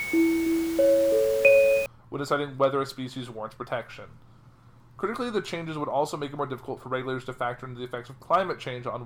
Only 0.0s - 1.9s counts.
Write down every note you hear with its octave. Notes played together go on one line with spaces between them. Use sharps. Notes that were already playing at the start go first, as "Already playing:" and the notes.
Already playing: C#7
E4
E4
C#5
A4
C#5 D#7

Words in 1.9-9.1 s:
when deciding whether a species warrants protection. Critically, the changes would also make it more difficult for regulators to factor into the effects of climate change on